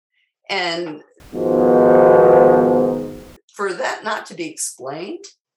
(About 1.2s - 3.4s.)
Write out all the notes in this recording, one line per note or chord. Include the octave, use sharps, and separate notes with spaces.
G#2 B2 D#3 F3 B3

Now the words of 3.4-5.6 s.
for that not to be explained,